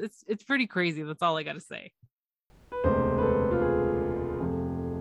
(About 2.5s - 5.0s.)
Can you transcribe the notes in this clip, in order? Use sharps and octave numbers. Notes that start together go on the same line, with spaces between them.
B4
E1 D2 C3 G#3 C5
B4
A4
F4
G#4
F2 C3 F3 A3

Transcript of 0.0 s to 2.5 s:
It's it's pretty crazy. That's all I got to say